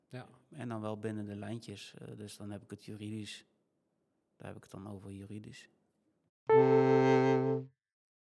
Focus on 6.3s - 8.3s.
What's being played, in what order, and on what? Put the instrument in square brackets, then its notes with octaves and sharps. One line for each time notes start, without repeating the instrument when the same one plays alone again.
[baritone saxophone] C3 [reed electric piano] A4